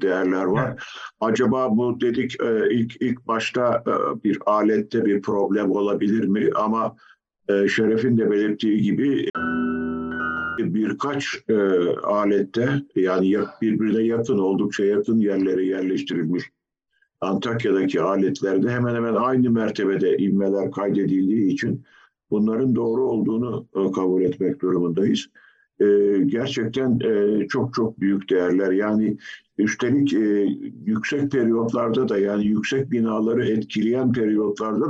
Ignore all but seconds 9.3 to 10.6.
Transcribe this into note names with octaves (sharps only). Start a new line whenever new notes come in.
E2 B2 G3 B3 E6 F#6
F#6
D#6 F6
F6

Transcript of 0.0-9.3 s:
değerler var. Evet. Acaba bu dedik e, ilk ilk başta e, bir alette bir problem olabilir mi? Ama Şeref'in de belirttiği gibi